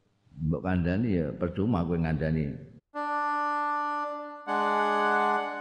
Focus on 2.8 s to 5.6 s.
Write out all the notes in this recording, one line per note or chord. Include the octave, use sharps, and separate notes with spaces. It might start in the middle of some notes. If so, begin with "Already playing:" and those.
D4
G#3 D4 F#5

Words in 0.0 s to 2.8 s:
Mbok kandhani ya percuma kowe ngandani.